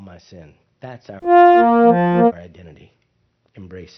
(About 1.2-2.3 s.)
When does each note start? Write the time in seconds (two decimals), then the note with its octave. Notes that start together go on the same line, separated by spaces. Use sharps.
1.25 F4
1.55 A#3
1.84 F3
2.14 A#3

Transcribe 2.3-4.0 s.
identity. Embrace